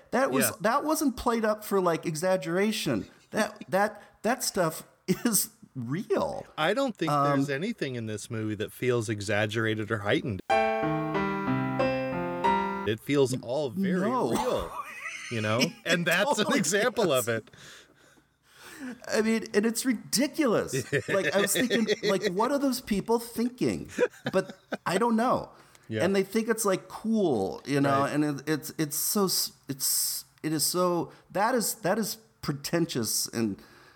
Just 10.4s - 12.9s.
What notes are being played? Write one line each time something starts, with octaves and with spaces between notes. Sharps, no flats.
A3 G5
D#3
G3
C3
C4
F3
G3 A#5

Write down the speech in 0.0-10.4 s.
That was Yeah. that wasn't played up for like exaggeration. That that that stuff is real. I don't think Um, there's anything in this movie that feels exaggerated or heightened.